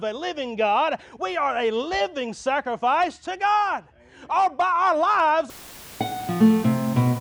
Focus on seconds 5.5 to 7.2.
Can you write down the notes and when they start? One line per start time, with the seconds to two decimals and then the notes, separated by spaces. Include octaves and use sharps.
6.01 F#5
6.29 F3
6.40 A3
6.64 C3
6.96 B2